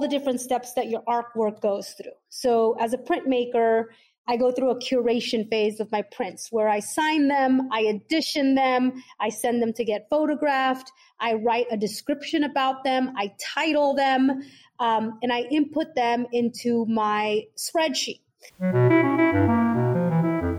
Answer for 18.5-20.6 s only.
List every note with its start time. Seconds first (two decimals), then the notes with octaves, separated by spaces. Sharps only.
18.61 F#3
18.73 B2
18.90 E4
19.03 C#4
19.17 E4
19.33 G2
19.47 A#3
19.75 B2
19.94 F3
20.10 E3
20.23 E4
20.41 F2